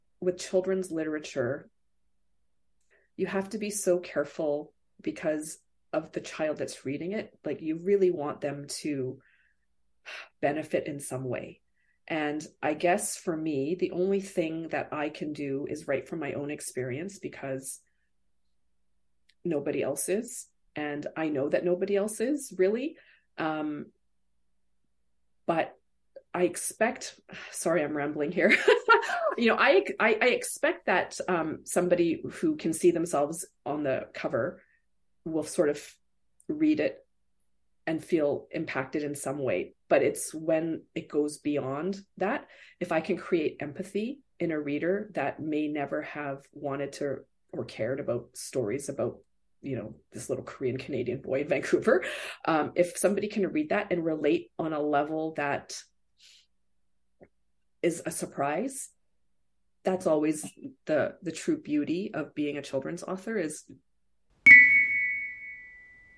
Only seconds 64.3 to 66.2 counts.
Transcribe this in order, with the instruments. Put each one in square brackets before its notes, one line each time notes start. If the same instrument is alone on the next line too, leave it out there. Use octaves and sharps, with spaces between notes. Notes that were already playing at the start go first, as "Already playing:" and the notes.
[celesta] B6 C#7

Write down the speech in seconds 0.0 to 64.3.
with children's literature, you have to be so careful because of the child that's reading it. Like you really want them to benefit in some way. And I guess for me, the only thing that I can do is write from my own experience because nobody else is. And I know that nobody else is really. Um, but I expect, sorry, I'm rambling here. you know, I, I, I expect that um, somebody who can see themselves on the cover will sort of read it and feel impacted in some way. But it's when it goes beyond that. If I can create empathy in a reader that may never have wanted to or cared about stories about you know this little korean canadian boy in vancouver um, if somebody can read that and relate on a level that is a surprise that's always the the true beauty of being a children's author is